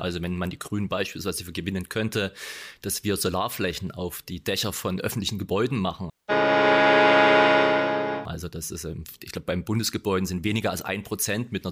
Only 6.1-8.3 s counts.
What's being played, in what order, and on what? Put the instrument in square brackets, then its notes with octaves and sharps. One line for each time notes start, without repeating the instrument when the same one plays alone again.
[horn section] A2 C#3 F3 G#3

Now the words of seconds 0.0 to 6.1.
Also wenn man die Grünen beispielsweise für gewinnen könnte, dass wir Solarflächen auf die Dächer von öffentlichen Gebäuden machen.